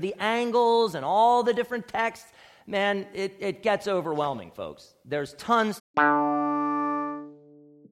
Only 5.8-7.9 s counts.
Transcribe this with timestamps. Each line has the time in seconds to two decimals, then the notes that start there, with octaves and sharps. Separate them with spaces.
5.97 D3 D4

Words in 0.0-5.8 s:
the angles and all the different texts man, it, it gets overwhelming, folks. There's tons